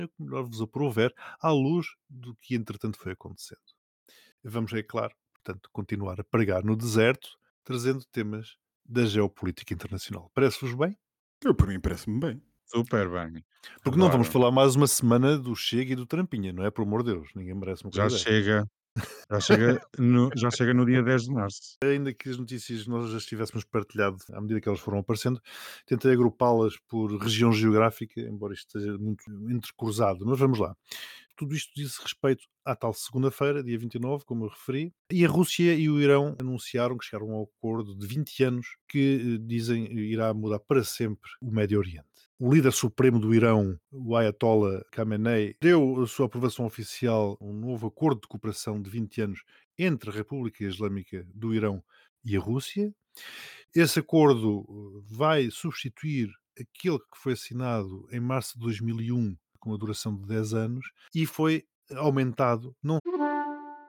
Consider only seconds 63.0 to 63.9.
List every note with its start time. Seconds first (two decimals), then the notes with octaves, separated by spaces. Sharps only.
63.05 F4
63.11 F#4
63.18 D4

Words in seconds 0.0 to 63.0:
o que melhor vos aprouver à luz do que entretanto foi acontecendo. Vamos, é claro, portanto, continuar a pregar no deserto, trazendo temas da geopolítica internacional. Parece-vos bem? Eu, por mim, parece-me bem. Super bem. Porque não Agora, vamos falar mais uma semana do Chega e do Trampinha, não é? Por amor de Deus, ninguém merece uma Já coisa dessa. chega. Já chega, no, já chega no dia 10 de março. Ainda que as notícias nós já estivéssemos partilhado à medida que elas foram aparecendo, tentei agrupá-las por região geográfica, embora isto esteja muito entrecruzado, mas vamos lá. Tudo isto diz respeito à tal segunda-feira, dia 29, como eu referi, e a Rússia e o Irão anunciaram que chegaram a um acordo de 20 anos que eh, dizem irá mudar para sempre o Médio Oriente. O líder supremo do Irão, o Ayatollah Khamenei, deu a sua aprovação oficial um novo acordo de cooperação de 20 anos entre a República Islâmica do Irão e a Rússia. Esse acordo uh, vai substituir aquele que foi assinado em março de 2001, com uma duração de 10 anos, e foi aumentado não